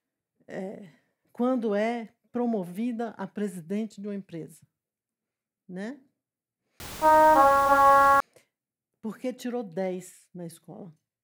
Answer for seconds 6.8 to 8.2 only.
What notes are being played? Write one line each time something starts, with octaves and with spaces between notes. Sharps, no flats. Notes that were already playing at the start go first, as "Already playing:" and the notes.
D#4
C#4
C#4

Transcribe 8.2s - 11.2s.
Porque tirou 10 na escola.